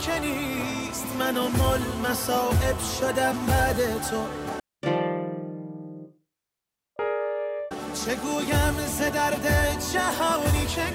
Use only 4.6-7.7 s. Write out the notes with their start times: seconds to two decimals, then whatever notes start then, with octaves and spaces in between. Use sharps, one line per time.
4.83 D#3 F3 G3 D5
6.99 G#4 A#4 D5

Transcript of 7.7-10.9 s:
چه گویم ز درد جهانی که